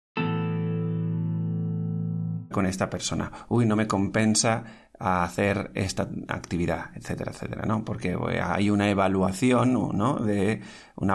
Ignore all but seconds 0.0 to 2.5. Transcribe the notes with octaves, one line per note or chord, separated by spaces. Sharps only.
A2 E3 F#3 A3 B3 A4